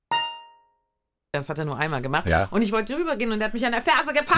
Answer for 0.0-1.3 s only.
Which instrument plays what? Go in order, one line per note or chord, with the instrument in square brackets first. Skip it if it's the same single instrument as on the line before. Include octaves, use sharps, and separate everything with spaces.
[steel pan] A#5